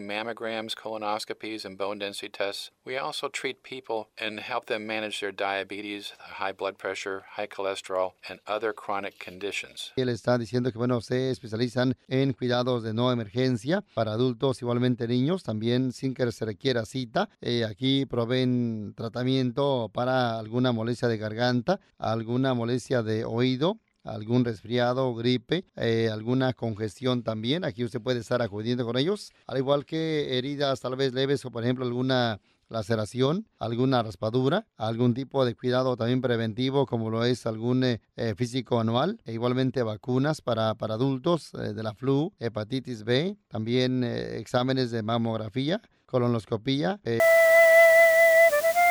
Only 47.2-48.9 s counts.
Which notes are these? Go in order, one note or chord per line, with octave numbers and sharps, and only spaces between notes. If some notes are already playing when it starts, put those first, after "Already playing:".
Already playing: E5
D5
E5
F5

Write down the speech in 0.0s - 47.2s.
mammograms, colonoscopies, and bone density tests. We also treat people and help them manage their diabetes, high blood pressure, high cholesterol, and other chronic conditions. Él está diciendo que bueno, se especializan en cuidados de no emergencia para adultos, igualmente niños, también sin que se requiera cita. Eh, aquí proveen tratamiento para alguna molestia de garganta, alguna molestia de oído, algún resfriado, gripe, eh, alguna congestión también. Aquí usted puede estar acudiendo con ellos, al igual que heridas tal vez leves o por ejemplo alguna laceración, alguna raspadura, algún tipo de cuidado también preventivo como lo es algún eh, eh, físico anual, e igualmente vacunas para, para adultos de la flu, hepatitis B, también exámenes de mamografía, colonoscopía,